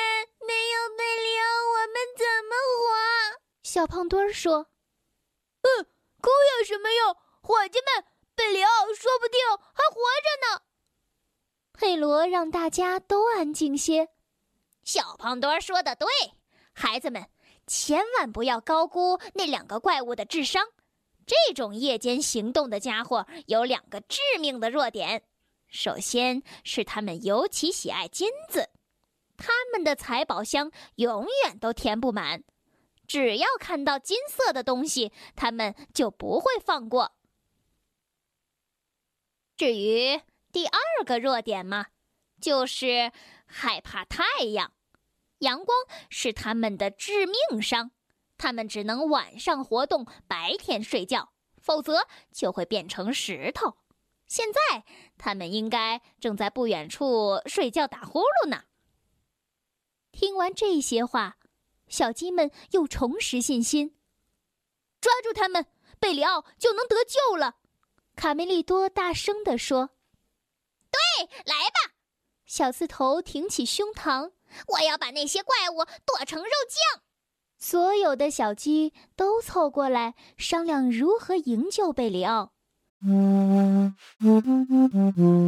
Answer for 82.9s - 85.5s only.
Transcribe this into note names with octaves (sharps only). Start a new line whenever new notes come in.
G3
A3
C4
C4
G3
F3